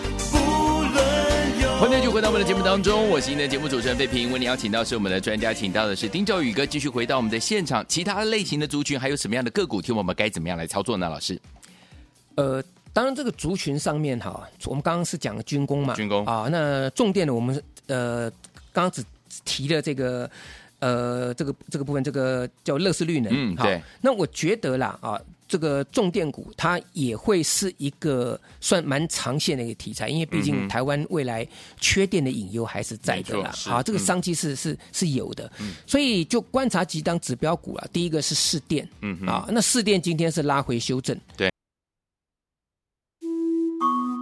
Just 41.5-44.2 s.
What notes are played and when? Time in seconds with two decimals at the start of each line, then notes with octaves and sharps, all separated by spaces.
43.22 E4
43.81 B3 C#6 D#6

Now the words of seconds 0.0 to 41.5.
不论有欢迎继续回到我们的节目当中，我是您的节目主持人费平。为您邀请到是我们的专家，请到的是丁兆宇哥，继续回到我们的现场。其他类型的族群还有什么样的个股？听我们该怎么样来操作呢？老师，呃，当然这个族群上面哈，我们刚刚是讲军工嘛，军工啊，那重点的我们呃刚刚只。提的这个，呃，这个这个部分，这个叫乐视绿能，嗯，对。那我觉得啦，啊。这个重电股它也会是一个算蛮长线的一个题材，因为毕竟台湾未来缺电的隐忧还是在的啦。好，这个商机是是是有的，所以就观察几档指标股啊。第一个是市电，嗯啊，那市电今天是拉回修正，对。